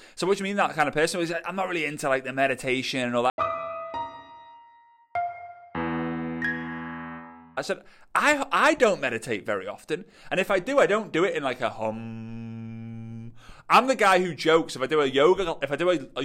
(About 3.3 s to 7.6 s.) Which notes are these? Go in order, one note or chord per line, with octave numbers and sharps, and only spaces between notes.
E5 D6 D#6
A#5
F5
E2 B3
G#6 A#6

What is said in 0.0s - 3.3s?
So what do you mean that kind of person? He said, I'm not really into like the meditation and all that.